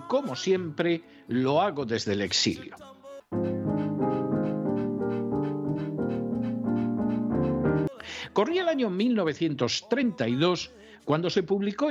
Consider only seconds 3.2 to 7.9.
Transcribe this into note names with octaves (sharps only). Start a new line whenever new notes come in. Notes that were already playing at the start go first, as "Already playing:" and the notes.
G#2 F3 C4
D#3 G#3 D4
C3 G3 C4 D#4 G#4
D#3 G#3 C4 F4
A#2 G3 D4 G4
A#2 G3 D4 G4 A#4
D3 G3 D4 G#4
D#3 G3 D4
A#2 G3 C4 F4 A#4
A#2 G#3 C4
A#2 G3 D4 F4
A#2 G#3 D4
D#2 D3 F3 C4
D#3 G3 D4 G4 A#4